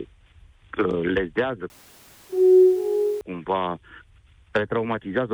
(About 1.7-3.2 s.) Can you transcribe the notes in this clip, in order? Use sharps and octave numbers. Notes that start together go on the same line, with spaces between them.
F#4
G#4